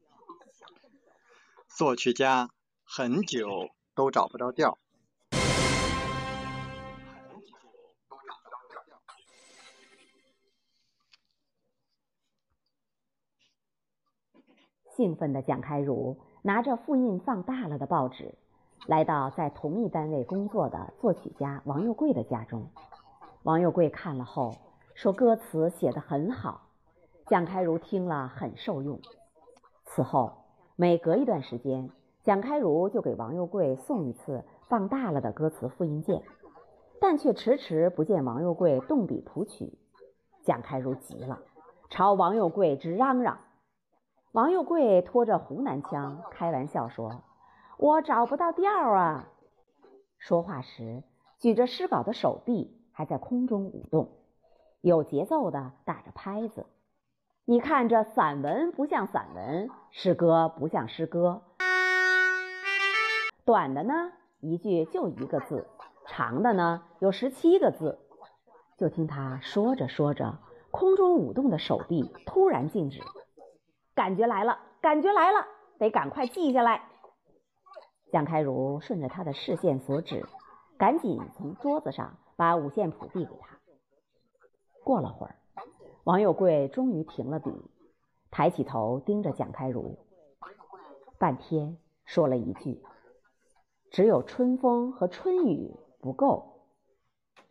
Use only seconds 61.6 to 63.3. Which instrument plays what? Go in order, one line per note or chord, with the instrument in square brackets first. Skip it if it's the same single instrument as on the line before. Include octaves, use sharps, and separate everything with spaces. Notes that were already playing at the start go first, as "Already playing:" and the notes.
Already playing: [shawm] F#4
G4
G4
A4
A4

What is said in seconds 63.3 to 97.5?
短的呢一句就一个字，长的呢有十七个字。就听他说着说着，空中舞动的手臂突然静止，感觉来了，感觉来了，得赶快记下来。蒋开儒顺着他的视线所指，赶紧从桌子上把五线谱递给他。过了会儿，王有贵终于停了笔，抬起头盯着蒋开儒，半天说了一句：“只有春风和春雨不够。”